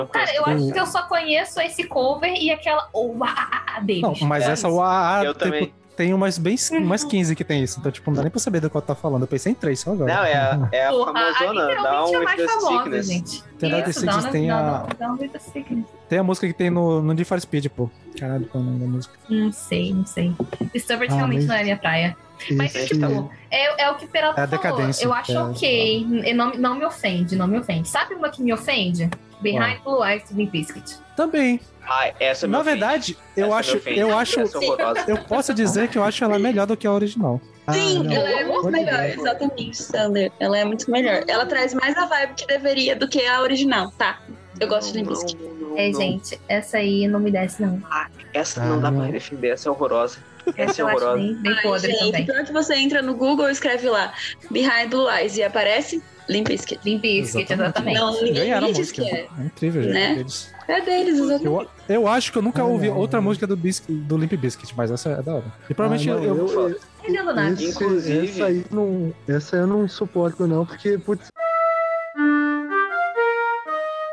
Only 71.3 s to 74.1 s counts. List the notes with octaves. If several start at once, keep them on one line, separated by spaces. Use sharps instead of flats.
E5
D4
G4
F5
A#4
D#5